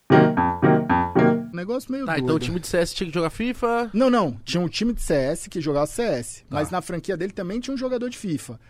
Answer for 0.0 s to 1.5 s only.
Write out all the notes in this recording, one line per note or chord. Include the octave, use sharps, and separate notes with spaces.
C3 D#3 F#3 A#3
F2
C3 D#3 F#3 A#3
F2
C3 D#3 F#3 A#3